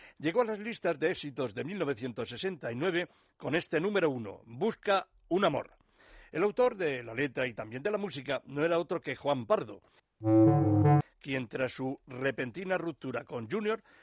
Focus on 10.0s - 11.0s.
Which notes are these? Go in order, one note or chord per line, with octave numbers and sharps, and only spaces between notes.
A2
D3
G#2
D3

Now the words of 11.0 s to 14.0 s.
quien tras su repentina ruptura con Junior